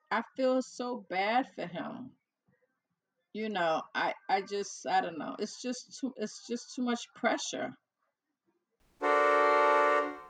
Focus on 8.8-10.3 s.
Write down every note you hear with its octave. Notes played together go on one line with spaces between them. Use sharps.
D4 F#4 A4 A#4 C5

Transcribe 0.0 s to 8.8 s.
I feel so bad for him. You know, I I just I don't know. It's just too it's just too much pressure.